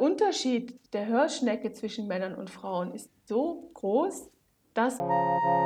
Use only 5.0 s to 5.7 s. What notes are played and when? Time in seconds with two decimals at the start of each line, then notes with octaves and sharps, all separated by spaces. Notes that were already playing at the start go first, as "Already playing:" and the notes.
Already playing: C#3 F3
5.09 A#5
5.41 C#3 F3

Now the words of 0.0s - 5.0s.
Unterschied der Hörschnecke zwischen Männern und Frauen ist so groß, dass